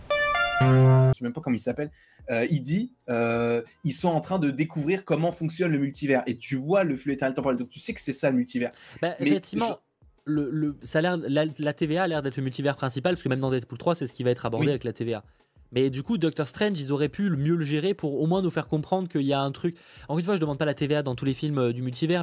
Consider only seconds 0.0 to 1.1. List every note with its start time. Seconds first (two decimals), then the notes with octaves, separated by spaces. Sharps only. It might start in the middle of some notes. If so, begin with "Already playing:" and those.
0.10 D5
0.35 F5
0.61 C3